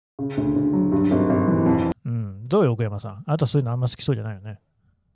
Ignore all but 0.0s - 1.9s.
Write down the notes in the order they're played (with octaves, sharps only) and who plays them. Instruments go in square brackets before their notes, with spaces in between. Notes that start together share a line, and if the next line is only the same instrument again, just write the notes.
[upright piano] C#3
D2
D2
F#3
G2
G#1
G#1
E3
F2